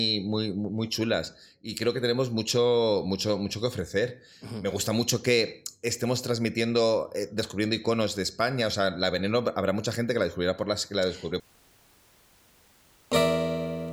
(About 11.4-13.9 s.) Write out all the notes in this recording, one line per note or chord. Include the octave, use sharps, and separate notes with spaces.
E2 A#4 D5 E5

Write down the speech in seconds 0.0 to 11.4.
muy, muy chulas. Y creo que tenemos mucho, mucho, mucho que ofrecer. Me gusta mucho que estemos transmitiendo, eh, descubriendo iconos de España. O sea, la Veneno, habrá mucha gente que la descubrirá por la, que la descubrió